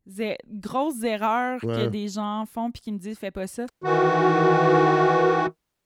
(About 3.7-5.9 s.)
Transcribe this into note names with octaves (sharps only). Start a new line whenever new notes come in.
D#3 E3 F#4